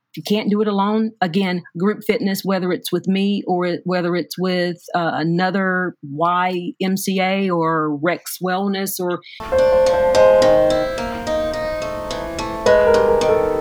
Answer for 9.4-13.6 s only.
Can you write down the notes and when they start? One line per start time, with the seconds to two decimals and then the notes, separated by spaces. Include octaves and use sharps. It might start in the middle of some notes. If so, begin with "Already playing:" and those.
Already playing: A3
9.52 C5
9.58 D4
9.72 C5
9.86 F3
9.93 C5
10.14 G#3 C5
10.42 D#3
10.70 E4
10.98 A#3
11.27 D#4
11.53 D#4
11.82 A3
12.11 E3
12.39 A3
12.66 G#3 B4
12.87 A#4
12.94 G2
13.08 A#4
13.21 D#3
13.29 A4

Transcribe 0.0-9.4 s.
If you can't do it alone, again, group fitness, whether it's with me or whether it's with uh, another YMCA or Rex Wellness or